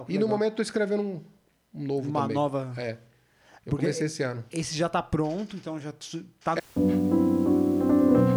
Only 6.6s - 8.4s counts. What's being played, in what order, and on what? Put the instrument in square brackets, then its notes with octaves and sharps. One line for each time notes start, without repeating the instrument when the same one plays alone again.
[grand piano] G2 F#3 B3 D4
C4 E4
D4 F#4
C4
D4
C4
B3
B2 F#3 C4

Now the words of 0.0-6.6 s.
que E no legal. momento tô escrevendo um, um novo Uma também. nova- É. Eu Porque comecei esse ano. Esse já tá pronto, então já tu- tá no.